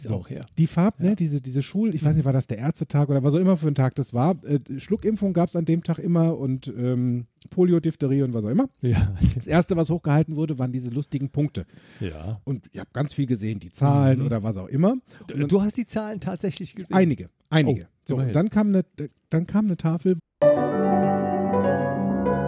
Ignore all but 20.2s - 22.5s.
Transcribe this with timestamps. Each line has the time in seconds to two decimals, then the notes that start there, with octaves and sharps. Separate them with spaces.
20.42 D3 D5
20.56 B3 F#4
20.71 G3 A4
20.83 G4
20.88 G2 F#4
21.02 D3 G4
21.18 B3
21.33 G3 F#4
21.44 G4
21.48 G2
21.53 B4
21.63 C#3 C#5
21.78 B3
21.94 G3
22.09 C#2
22.24 C#3 B4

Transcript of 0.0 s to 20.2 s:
es so. auch her. Die Farb, Ja. ne, diese, diese Schul, ich weiß nicht, war das der Ärztetag oder was auch immer für ein Tag das war. Äh, Schluckimpfung gab es an dem Tag immer und ähm, Polio, Diphtherie und was auch immer. Ja, Das erste, was hochgehalten wurde, waren diese lustigen Punkte. ja. Und ich habe ganz viel gesehen, die Zahlen Mhm. oder was auch immer. Du, du hast die Zahlen tatsächlich gesehen. Einige, einige. Oh, so, immerhin. und dann kam, eine, dann kam eine Tafel,